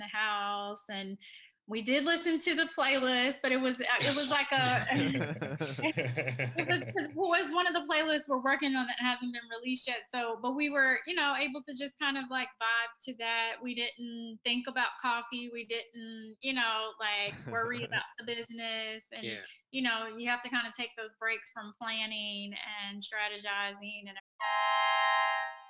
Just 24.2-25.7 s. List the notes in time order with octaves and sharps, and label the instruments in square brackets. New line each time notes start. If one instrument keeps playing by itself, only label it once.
[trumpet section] E5 G5 G#5 A#5 C6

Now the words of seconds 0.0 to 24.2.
the house and we did listen to the playlist but it was uh, it was like a it was, it was one of the playlists we're working on that hasn't been released yet. So, but we were, you know, able to just kind of like vibe to that. We didn't think about coffee. We didn't, you know, like worry about the business. And, Yeah. you know, you have to kind of take those breaks from planning and strategizing and